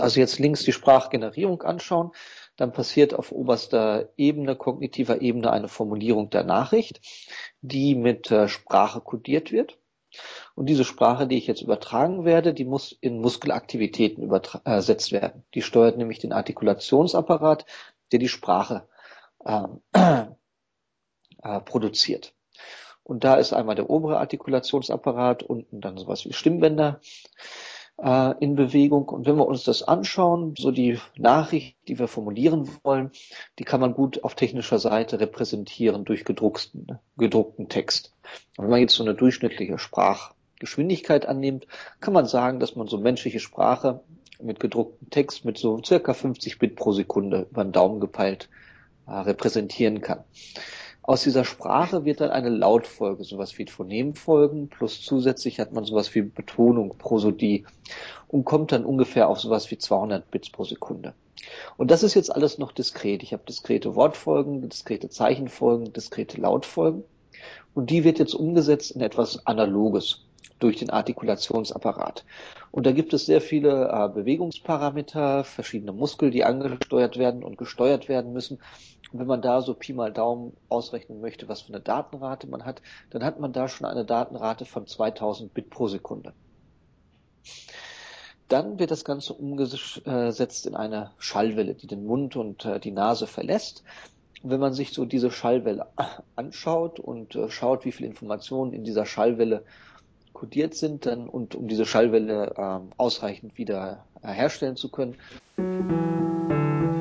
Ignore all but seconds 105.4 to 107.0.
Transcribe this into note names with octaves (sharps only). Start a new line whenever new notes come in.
F#3
F#3
E3
E3
D3
E3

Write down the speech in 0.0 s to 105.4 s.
also jetzt links die Sprachgenerierung anschauen, dann passiert auf oberster Ebene, kognitiver Ebene eine Formulierung der Nachricht, die mit äh, Sprache kodiert wird. Und diese Sprache, die ich jetzt übertragen werde, die muss in Muskelaktivitäten übersetzt äh, werden. Die steuert nämlich den Artikulationsapparat, der die Sprache äh, äh, produziert. Und da ist einmal der obere Artikulationsapparat, unten dann sowas wie Stimmbänder äh, in Bewegung. Und wenn wir uns das anschauen, so die Nachricht, die wir formulieren wollen, die kann man gut auf technischer Seite repräsentieren durch gedruckten, gedruckten Text. Und wenn man jetzt so eine durchschnittliche Sprachgeschwindigkeit annimmt, kann man sagen, dass man so menschliche Sprache mit gedrucktem Text mit so circa 50 Bit pro Sekunde über den Daumen gepeilt äh, repräsentieren kann. Aus dieser Sprache wird dann eine Lautfolge, sowas wie Phonemfolgen, plus zusätzlich hat man sowas wie Betonung, Prosodie und kommt dann ungefähr auf sowas wie 200 Bits pro Sekunde. Und das ist jetzt alles noch diskret. Ich habe diskrete Wortfolgen, diskrete Zeichenfolgen, diskrete Lautfolgen und die wird jetzt umgesetzt in etwas Analoges durch den Artikulationsapparat. Und da gibt es sehr viele äh, Bewegungsparameter, verschiedene Muskel, die angesteuert werden und gesteuert werden müssen. Und wenn man da so Pi mal Daumen ausrechnen möchte, was für eine Datenrate man hat, dann hat man da schon eine Datenrate von 2000 Bit pro Sekunde. Dann wird das Ganze umgesetzt in eine Schallwelle, die den Mund und äh, die Nase verlässt. Wenn man sich so diese Schallwelle anschaut und äh, schaut, wie viele Informationen in dieser Schallwelle kodiert sind, dann und um diese Schallwelle äh, ausreichend wieder herstellen zu können,